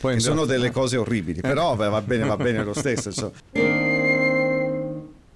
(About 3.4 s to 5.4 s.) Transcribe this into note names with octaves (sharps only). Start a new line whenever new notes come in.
D#3 A#3 C4 D4 C7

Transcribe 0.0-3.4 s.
Poi che sono realtà- delle cose orribili, però va bene, va bene lo stesso, insomma,